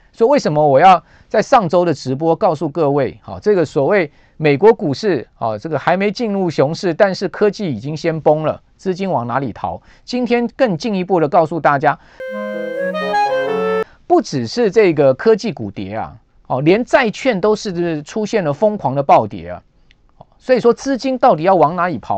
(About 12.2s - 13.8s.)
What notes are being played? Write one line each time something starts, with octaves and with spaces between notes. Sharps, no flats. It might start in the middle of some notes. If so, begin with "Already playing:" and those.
Already playing: C5
G#3
E3
F#3 C#5
D#5
C#3
G#5
C#3
C5
F#3 A4